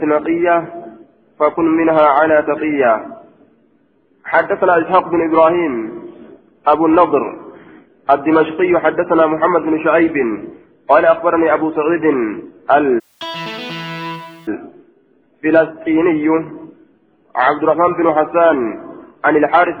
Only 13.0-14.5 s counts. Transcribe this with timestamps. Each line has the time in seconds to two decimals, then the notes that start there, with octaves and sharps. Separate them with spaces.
13.22 E4
13.34 E3
13.46 A3
13.58 B3
13.70 E3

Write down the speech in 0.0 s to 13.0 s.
نقية فكن منها على تقية. حدثنا إسحاق بن إبراهيم أبو النضر الدمشقي حدثنا محمد بن شعيب قال أخبرني أبو سعيد